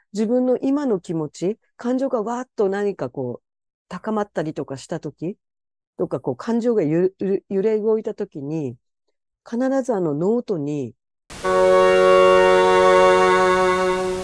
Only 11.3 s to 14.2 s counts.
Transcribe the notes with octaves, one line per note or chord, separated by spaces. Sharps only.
F#3 A#4 C#5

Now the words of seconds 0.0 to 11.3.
自分の今の気持ち、感情がわーっと何かこう、高まったりとかしたとき、とかこう感情が揺れ動いたときに、必ずあのノートに、